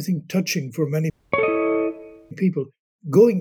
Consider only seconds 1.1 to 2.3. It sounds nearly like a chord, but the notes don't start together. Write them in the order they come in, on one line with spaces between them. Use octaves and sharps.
C#5 A4 D#5 E4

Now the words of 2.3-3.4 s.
people. Going